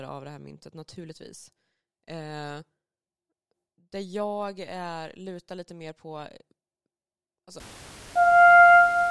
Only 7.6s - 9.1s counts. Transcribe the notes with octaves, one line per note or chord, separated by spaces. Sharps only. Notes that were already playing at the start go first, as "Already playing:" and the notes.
F5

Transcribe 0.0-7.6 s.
av det här myntet naturligtvis. Eh, det jag är, lutar lite mer på, alltså,